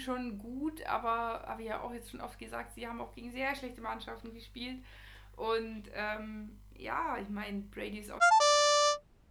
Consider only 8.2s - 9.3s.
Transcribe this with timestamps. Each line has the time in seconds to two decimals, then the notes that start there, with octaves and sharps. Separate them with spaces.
8.21 F5
8.31 A5
8.40 D5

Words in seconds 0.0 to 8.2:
schon gut, aber habe ich ja auch jetzt schon oft gesagt, sie haben auch gegen sehr schlechte Mannschaften gespielt. Und ähm, ja, ich meine, Brady ist auch